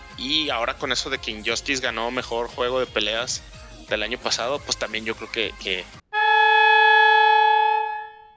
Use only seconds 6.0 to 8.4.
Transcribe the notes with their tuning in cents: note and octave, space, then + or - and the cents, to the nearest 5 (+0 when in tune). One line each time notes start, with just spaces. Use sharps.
A4 +0 G#5 +35